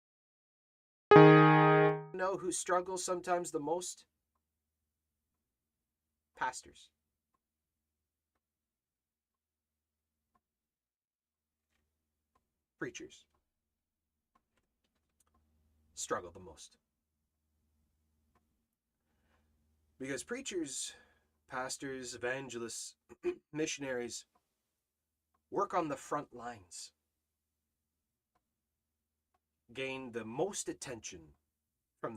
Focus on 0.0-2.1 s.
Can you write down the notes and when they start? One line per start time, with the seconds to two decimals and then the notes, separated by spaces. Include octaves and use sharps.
1.11 D#3 G#4